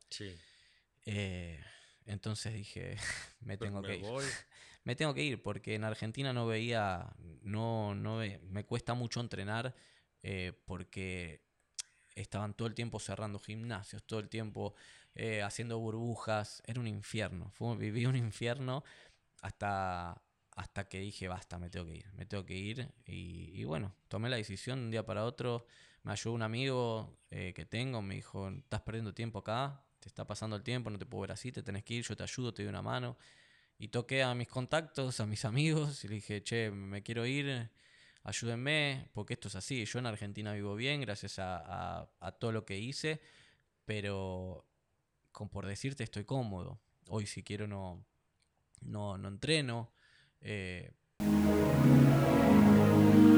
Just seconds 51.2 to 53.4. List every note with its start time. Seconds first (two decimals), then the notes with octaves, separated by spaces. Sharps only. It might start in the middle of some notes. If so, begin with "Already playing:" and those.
Already playing: E2 D#3 G#3
51.53 D#2 C#3 E3 B3
51.96 E2 B2 A#3 C#4 E4
52.39 G#2 D#3 G#3
52.82 D#3 A#3 D#4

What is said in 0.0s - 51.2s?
Sí. Eh, entonces dije, me tengo que ir. me tengo que ir porque en Argentina no veía, no, no me cuesta mucho entrenar eh, porque estaban todo el tiempo cerrando gimnasios, todo el tiempo haciendo burbujas, era un infierno, Fue, viví un infierno hasta, hasta que dije, basta, me tengo que ir, me tengo que ir. Y, bueno, tomé la decisión de un día para otro. Me ayudó un amigo eh, que tengo, me dijo, estás perdiendo tiempo acá, te está pasando el tiempo, no te puedo ver así, te tenés que ir, yo te ayudo, te doy una mano. Y toqué a mis contactos, a mis amigos, y le dije, che, me quiero ir, ayúdenme, porque esto es así. Yo en Argentina vivo bien, gracias a, todo lo que hice, pero con, por decirte, estoy cómodo. Hoy si quiero no, no, no entreno. Eh,